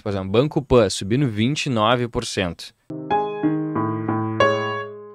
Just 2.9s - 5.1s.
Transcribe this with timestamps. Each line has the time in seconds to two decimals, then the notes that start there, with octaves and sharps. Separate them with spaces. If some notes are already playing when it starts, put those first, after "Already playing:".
Already playing: C3 D#3
3.11 G#3 G#5
3.43 D#3
3.75 A2
4.08 A2
4.40 G#3 C#5